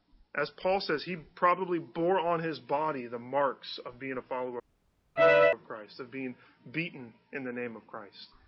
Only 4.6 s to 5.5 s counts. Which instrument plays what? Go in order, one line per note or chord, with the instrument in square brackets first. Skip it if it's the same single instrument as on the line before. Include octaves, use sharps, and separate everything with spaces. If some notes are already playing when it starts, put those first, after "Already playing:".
[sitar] D3 D#4 [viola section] B4 E5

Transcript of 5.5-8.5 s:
of Christ, of being beaten in the name of Christ.